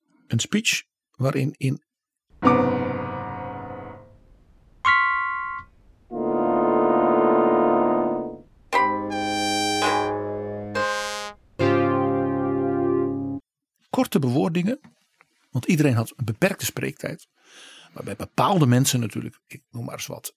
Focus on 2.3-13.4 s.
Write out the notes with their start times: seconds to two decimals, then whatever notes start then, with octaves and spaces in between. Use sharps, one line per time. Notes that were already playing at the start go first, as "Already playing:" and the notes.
2.42 F#1 G#2 C3 B3 C#4 D6
4.85 C6 C#6 F6 B6
6.13 A2 D3 A#3 B3 D#4 F4
8.73 G#2 C4 G4 B5
9.12 G5
9.82 E3 F#3 G#3
10.75 G#3 C5
11.59 G#2 C#3 F4 G4 C5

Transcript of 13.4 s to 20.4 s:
korte bewoordingen, want iedereen had een beperkte spreektijd, maar bij bepaalde mensen natuurlijk, ik noem maar eens wat.